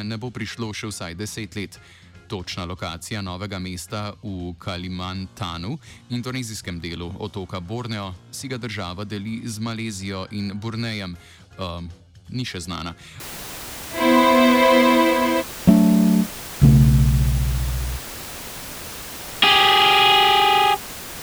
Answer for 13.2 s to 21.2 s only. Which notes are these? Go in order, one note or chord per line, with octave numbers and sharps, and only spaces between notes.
B3 E4 C5
F#3 A3 D4
B1 C#3 A3
G4 G#4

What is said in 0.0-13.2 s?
ne bo prišlo še vsaj deset let. Točna lokacija novega mesta v Kalimantanu, indonezijskem delu otoka Borneo, si ga država deli z Malezijo in Burnejem. Um, ni še znana.